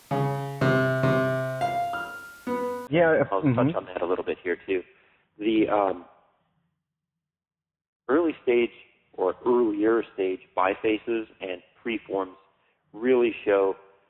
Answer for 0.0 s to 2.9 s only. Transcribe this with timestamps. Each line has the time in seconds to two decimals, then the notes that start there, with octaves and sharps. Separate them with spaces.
0.11 C#3
0.61 C3
1.03 C3
1.61 F5
1.93 F6
2.47 B3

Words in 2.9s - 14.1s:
Yeah, I'll mm-hmm. touch on that a little bit here too. The um, early stage or earlier stage bifaces and preforms really show